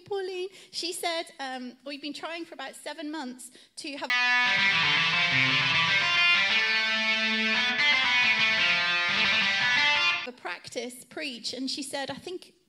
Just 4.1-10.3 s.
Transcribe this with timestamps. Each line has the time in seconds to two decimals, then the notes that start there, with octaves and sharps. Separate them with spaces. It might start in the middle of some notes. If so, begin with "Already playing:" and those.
Already playing: B3
4.46 G3
4.59 G3
4.72 E3
4.84 D3
4.97 E3
5.14 F3
5.31 C3
5.48 D3
5.61 E3
5.74 E3
5.87 G3
6.01 F4
6.17 F4
6.34 G3
6.51 A3
7.54 B3
7.80 D4
7.94 C4
8.06 B3
8.23 A3
8.40 A3
8.58 F3
9.08 G3
9.17 A3
9.25 G3
9.33 A3
9.42 G3
9.60 B3
9.77 D4
9.95 F4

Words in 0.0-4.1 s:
Pauline. She said, um, We've been trying for about seven months to have